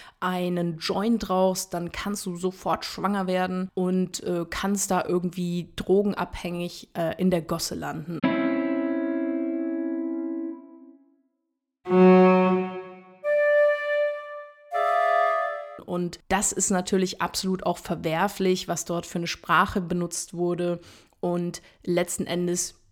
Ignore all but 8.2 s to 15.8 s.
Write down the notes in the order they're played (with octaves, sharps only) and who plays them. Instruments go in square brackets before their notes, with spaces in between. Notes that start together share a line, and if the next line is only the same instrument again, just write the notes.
[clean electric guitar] C4 C#4 E4
[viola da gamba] F#3
[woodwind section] D5
G#4 D5 E5 F5